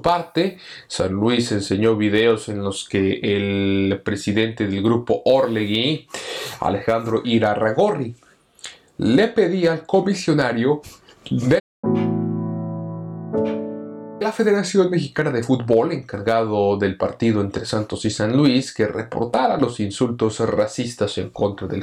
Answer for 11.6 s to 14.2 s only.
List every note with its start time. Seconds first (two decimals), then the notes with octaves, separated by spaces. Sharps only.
11.83 A2 E3 B3 F#4
13.33 A3 D4 A4 C#5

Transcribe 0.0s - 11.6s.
parte, San Luis enseñó videos en los que el presidente del grupo Orlegui, Alejandro Irarragorri, le pedía al comisionario de